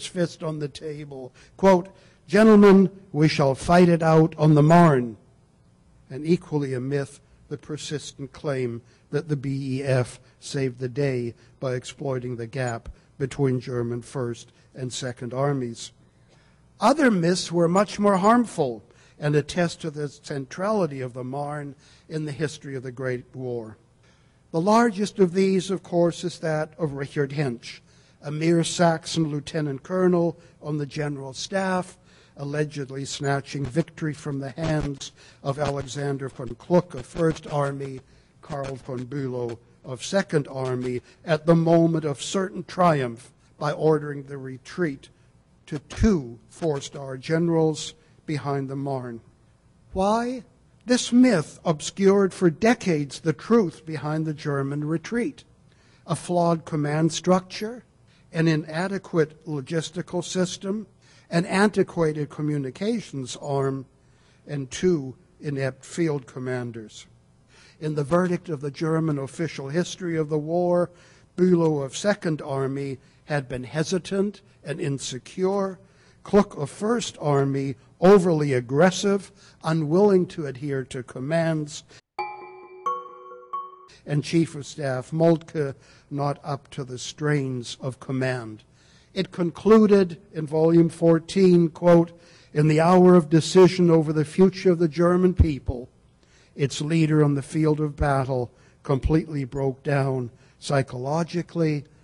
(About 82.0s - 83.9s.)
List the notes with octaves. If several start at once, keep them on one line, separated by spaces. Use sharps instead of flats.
F#4 G#5
F#4
F#4
B4 C#6
F#4
B4
F#4 C#6